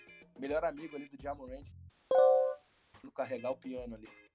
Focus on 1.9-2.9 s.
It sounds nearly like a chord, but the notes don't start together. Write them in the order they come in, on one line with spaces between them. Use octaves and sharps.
C5 F#5 D5